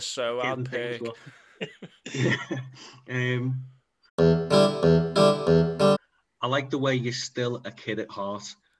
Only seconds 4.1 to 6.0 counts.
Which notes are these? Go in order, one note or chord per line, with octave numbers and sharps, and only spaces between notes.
E2
D3 G3 E4
E2
D3 G3 E4
E2
D3 G3